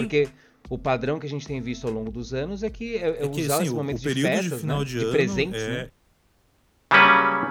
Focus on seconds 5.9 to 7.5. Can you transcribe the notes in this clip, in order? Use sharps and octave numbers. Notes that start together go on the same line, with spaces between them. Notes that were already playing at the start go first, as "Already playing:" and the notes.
C#3 F#3 G3 A#3 C#4 B4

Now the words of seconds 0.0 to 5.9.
Porque o padrão que a gente tem visto ao longo dos anos é que é, é, é que, usar assim, esse momento o, o período de, festas, de final né? de, de ano presentes, é, né?